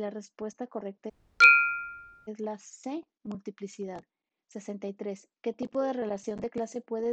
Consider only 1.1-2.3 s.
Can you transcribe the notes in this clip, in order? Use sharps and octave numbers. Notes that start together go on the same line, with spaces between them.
F6 D7 D#7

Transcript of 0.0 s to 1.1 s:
la respuesta correcta